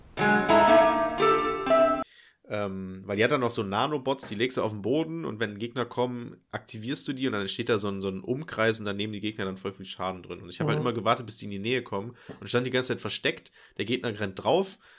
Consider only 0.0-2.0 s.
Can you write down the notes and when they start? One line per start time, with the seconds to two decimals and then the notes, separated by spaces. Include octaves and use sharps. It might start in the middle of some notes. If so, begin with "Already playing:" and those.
0.17 B2 F#3 G#3
0.49 G#2 E4 A4 A#5
0.67 A#3 D#4 E5
1.18 F4 G4 A4
1.66 C4 E5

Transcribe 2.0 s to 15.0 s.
Ähm, weil die hat dann noch so Nanobots, die legst du auf den Boden und wenn Gegner kommen, aktivierst du die und dann steht da so ein, so ein Umkreis und dann nehmen die Gegner dann voll viel Schaden drin. Und ich habe halt mhm. halt immer gewartet, bis die in die Nähe kommen und stand die ganze Zeit versteckt. Der Gegner rennt drauf,